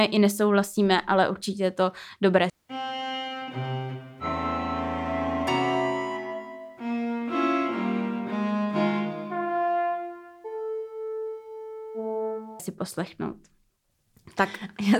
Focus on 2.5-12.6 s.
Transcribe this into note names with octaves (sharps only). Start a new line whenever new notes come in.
C4
C3
E2 A3 C4 C#4 E6
E5
C3 F#4 A#5 B5
A#3
C#4 E4 F4
G3 A#3
G#3
D#3 G#3 F4
F4
A4
A3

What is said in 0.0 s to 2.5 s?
i nesouhlasíme, ale určitě je to dobré